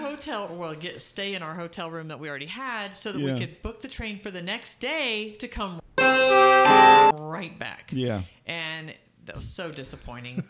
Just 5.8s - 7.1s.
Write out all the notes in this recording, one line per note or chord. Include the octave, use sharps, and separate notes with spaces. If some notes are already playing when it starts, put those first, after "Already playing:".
C4 C5
G4
D3 G#3 C4 A5